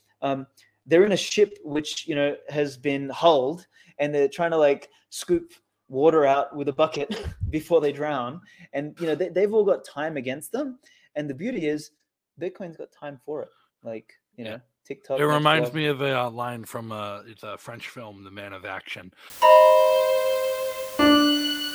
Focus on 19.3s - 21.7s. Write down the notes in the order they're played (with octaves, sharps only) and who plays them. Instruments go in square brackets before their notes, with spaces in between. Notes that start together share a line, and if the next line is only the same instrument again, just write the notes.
[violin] C5 [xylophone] D#5 A#5 B5
[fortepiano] D4 [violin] F#6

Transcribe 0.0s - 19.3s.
um, they're in a ship which you know has been hulled, and they're trying to like scoop water out with a bucket before they drown. And you know they, they've all got time against them. And the beauty is, Bitcoin's got time for it. Like you know, TikTok. It reminds me of a uh, line from uh, it's a French film, The Man of Action.